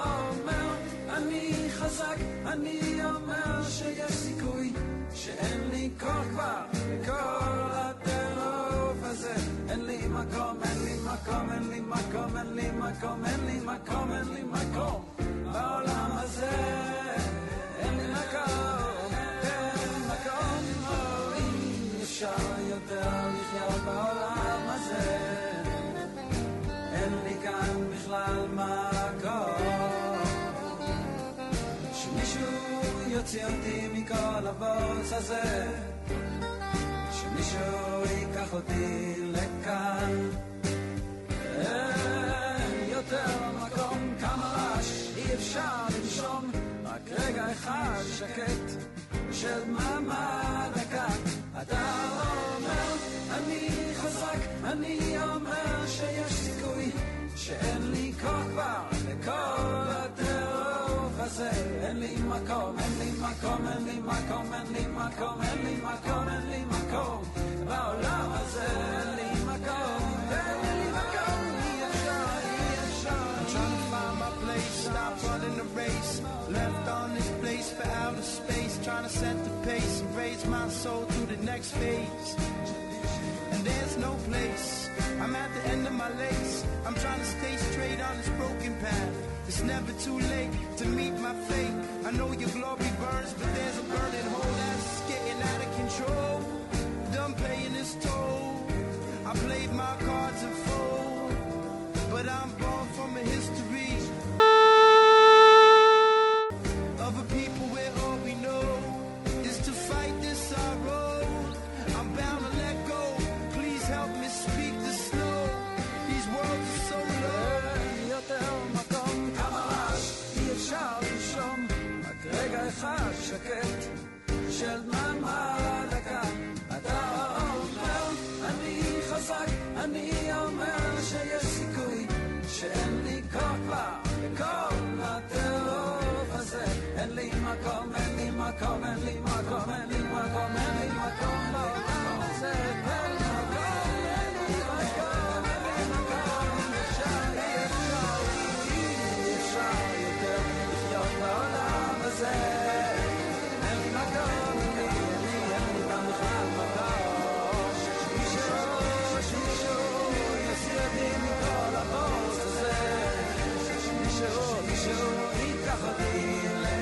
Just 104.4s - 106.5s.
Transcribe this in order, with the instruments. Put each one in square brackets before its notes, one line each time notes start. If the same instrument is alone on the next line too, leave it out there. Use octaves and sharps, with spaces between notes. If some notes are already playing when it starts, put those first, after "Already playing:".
Already playing: [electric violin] A4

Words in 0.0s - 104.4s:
אומר, אני חזק, אני אומר שיש סיכוי, שאין לי כוח כבר לכל הטירוף הזה. אין לי מקום, אין לי מקום, אין לי מקום, אין לי מקום, אין לי מקום, אין לי מקום בעולם הזה. אין לי מקום, אין מקום, לא, אי אפשר יותר לחיות בעולם יוציא אותי מכל הבוץ הזה. שמישהו ייקח אותי לכאן. אין יותר מקום, כמה רעש, אי אפשר לנשום. רק רגע אחד שקט של דממה דקה. אתה אומר, אני חזק, אני אומר שיש סיכוי שאין לי כוח כבר לכל הטירוף הזה. אין לי מקום, אין לי מקום, אין לי מקום, אין לי מקום, אין לי מקום, אין לי מקום בעולם הזה. אין לי מקום, אין לי מקום, אי אפשר, אי אפשר. I'm trying to find my place, stop running the race. Left on this place for outer space, trying to set the pace and raise my soul to the next phase. And there's no place, I'm at the end of my lace. I'm trying to stay straight on this broken path. It's never too late to meet my fate. I know your glory burns, but there's a burning hole that's getting out of control. Done paying this toll. I played my cards in full. But I'm born from a history